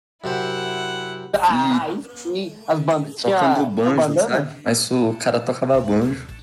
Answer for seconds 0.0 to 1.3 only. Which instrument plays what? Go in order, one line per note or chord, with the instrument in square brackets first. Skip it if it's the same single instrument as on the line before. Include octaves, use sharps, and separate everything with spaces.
[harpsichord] F#2 C3 C5 [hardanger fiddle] E4 F#5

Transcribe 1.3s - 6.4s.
Ah, enfim, as bandas. Tocando banjo, sabe? Mas o cara tocava banjo